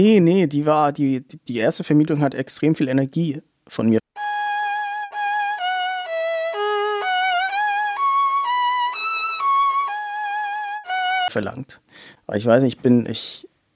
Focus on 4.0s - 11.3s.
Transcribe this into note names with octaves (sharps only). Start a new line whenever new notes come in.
G#5
G#5
F#5
E5
G#4
F#5
G#5
C#6
B5
E6
C#6
G#5
F#5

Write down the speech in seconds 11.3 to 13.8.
verlangt. Weil ich weiß nicht, ich bin, ich